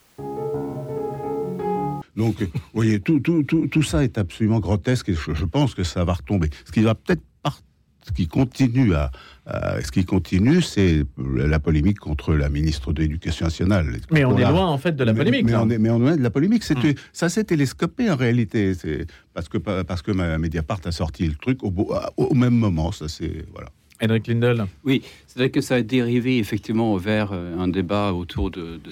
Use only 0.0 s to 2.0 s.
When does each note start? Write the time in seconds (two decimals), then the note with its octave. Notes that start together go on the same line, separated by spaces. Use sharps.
0.18 C#2 G#4
0.37 B2 A4
0.54 C#2
0.71 B2
0.88 C#2 A4
0.97 G#4
1.07 B2
1.14 G#4
1.23 C#2 A4
1.42 F#3
1.59 F#3 G#4
1.75 D2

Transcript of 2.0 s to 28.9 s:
Donc, vous voyez, tout, ça est absolument grotesque et je, pense que ça va retomber. Ce qui va peut-être qui continue à, ce qui continue, c'est la polémique contre la ministre de l'Éducation nationale. Mais on, est loin en fait de la polémique. Mais, on, est, mais on est de la polémique. Hum. Ça s'est télescopé en réalité. C'est parce que parce que Mediapart a sorti le truc au, au même moment. Ça c'est voilà. Henrik Lindel. Oui, c'est vrai que ça a dérivé effectivement vers euh, un débat autour de, de